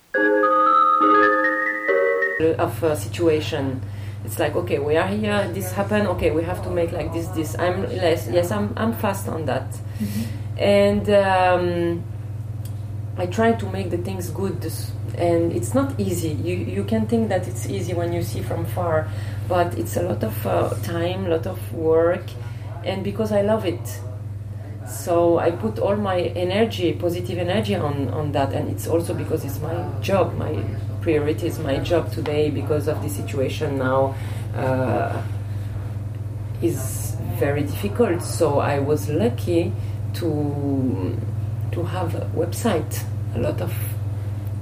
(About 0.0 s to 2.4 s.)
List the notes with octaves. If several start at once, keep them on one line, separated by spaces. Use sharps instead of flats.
D#4 G#4 C5 G#6
D#6
E6
D#6
D#4 G#4 C5 D#6
G#6
A6
A#6
A#6
B6
G4 A#4 C#5 B6
A#6